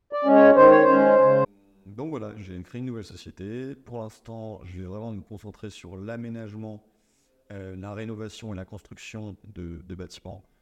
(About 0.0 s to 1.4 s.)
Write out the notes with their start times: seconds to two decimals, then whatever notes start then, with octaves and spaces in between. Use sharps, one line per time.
0.13 D5
0.25 G#3 C#4
0.35 C#5
0.56 D#3 C5
0.70 C#5
0.84 C5
0.89 G#3 C#4
1.21 C#3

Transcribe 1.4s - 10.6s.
donc voilà, j'ai créé une nouvelle société. Pour l'instant, je vais vraiment me concentrer sur l'aménagement, euh, la rénovation et la construction de, de bâtiments.